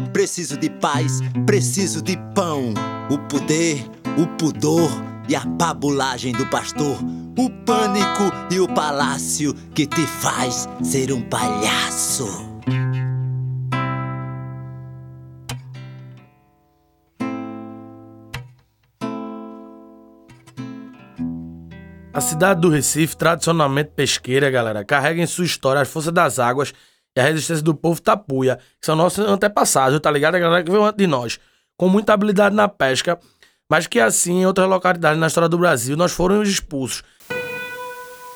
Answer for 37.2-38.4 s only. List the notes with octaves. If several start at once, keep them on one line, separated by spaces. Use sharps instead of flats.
B4